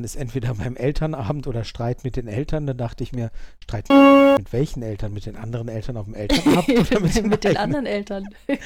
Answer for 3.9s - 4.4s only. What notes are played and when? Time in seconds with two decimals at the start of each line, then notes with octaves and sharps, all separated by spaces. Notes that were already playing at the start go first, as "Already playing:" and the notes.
Already playing: C#4 C#5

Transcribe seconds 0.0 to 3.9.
ist entweder beim Elternabend oder Streit mit den Eltern. Da dachte ich mir, Streit